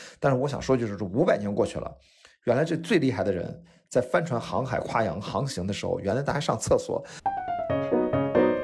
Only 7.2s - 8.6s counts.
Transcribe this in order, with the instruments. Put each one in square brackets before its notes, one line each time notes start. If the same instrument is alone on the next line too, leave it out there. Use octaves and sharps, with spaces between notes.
[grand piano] G5
F#5
F5
E5
[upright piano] C#3 [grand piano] C#5 D#5
[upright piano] F#3 B3 D#4
[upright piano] C#3 [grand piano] C#5 D#5
[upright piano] F#3 B3 D#4 [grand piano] C5 D5